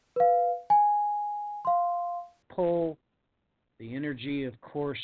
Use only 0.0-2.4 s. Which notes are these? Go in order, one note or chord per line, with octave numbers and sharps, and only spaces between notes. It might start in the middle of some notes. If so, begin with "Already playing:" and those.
B4 F5
G#5
F5 C6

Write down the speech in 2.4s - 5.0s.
Pole. The energy, of course,